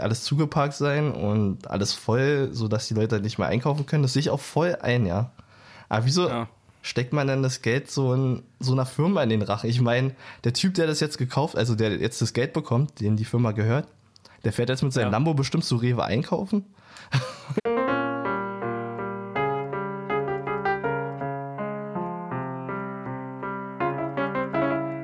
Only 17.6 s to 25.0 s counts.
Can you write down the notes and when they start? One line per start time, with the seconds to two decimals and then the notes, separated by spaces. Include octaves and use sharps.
17.65 A#3
17.77 C4
17.88 A#2 C#4
18.25 G3
18.62 A#2
18.98 G3
19.35 C#3 G#4
19.73 G3
20.10 C#3 G#4
20.28 G4
20.47 G3 G#4
20.65 G4
20.84 C#3 A#4
21.21 C#3
21.58 G#3
21.95 F3
22.31 C3
22.69 G3
23.06 C3
23.43 G3
23.80 C#3 F4
23.98 E4
24.17 G3 C#4
24.35 C4
24.53 C#3 E4
24.62 C#4
24.70 E4